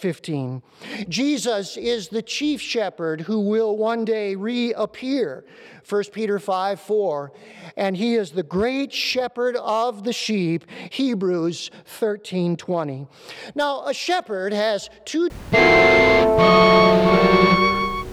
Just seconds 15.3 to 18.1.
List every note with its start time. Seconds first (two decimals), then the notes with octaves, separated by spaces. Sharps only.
15.54 E3 A3 A#3 C4 F4 F#4 C7
16.38 F3 F#3 D#5 C#6
17.05 G3 F#4 A#4 C#6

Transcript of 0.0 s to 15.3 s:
15. Jesus is the chief shepherd who will one day reappear, 1 Peter 5 4. And he is the great shepherd of the sheep, Hebrews 13 20. Now, a shepherd has two